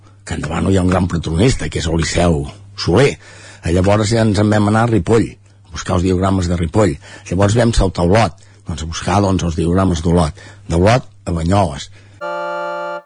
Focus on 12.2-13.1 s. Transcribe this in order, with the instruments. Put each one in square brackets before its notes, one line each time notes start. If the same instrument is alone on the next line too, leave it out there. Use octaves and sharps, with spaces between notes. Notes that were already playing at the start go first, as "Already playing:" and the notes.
[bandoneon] F3 D5 F6